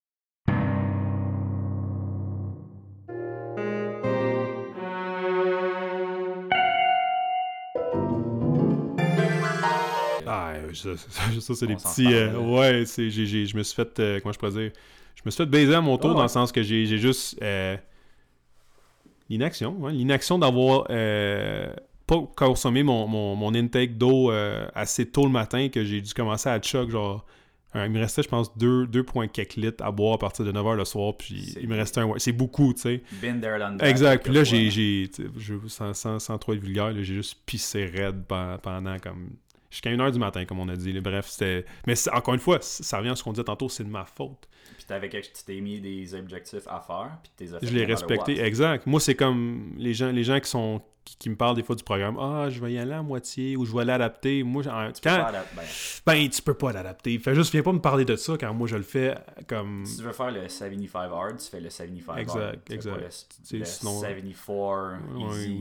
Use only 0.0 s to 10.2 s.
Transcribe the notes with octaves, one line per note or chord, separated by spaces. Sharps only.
G2 C3 D#3
D#2 A#2 F4
G#3
A#2 G3 C4 G4 C5 D#5 A#5
F#3 F#4
F5 F#5
B4 E5
G1 E4 F4 G4 A#5
A#2
D3 E3 B3
F3 A3 C#4 G4 A4
D#3 F3 G#4 F5 A6 D7
F4 G4 A4 E5 G6 B6
C6 D6 E6 F#6 G#6
A#4 D#5 F#5 G#5 A#5 C6
C5 D5